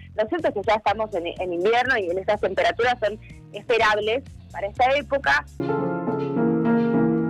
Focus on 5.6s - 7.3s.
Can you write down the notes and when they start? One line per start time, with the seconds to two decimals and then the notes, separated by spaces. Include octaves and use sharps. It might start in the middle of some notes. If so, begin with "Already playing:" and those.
Already playing: C#3 E3 F4
5.69 A4
5.78 F3
6.07 C#3 A4
6.36 E3 A#3
6.65 C#3 A#3
6.94 E3 A#3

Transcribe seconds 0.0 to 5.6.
Lo cierto es que ya estamos en, invierno y en estas temperaturas son esperables para esta época.